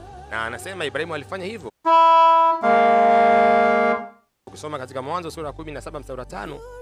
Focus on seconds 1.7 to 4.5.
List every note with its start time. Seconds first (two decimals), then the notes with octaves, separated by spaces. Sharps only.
1.86 E4
2.63 G#3 A#3 F5